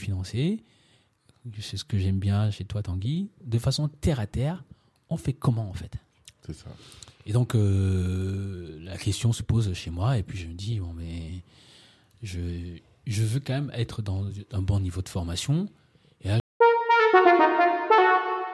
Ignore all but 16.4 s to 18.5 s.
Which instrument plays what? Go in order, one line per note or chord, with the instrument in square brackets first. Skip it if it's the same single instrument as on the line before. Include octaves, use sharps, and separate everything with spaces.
[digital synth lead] A#4
A#4
A4
F#4
F4
D#4
F4
A4
F#4